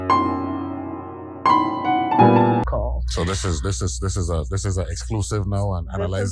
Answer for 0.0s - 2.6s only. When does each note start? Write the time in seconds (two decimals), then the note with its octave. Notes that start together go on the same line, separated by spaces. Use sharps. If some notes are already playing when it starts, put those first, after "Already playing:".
Already playing: F#2
0.10 C6
1.46 C6
1.49 B5
1.85 F#5
2.11 A5
2.18 A#2 G3 B3 G#5
2.36 A5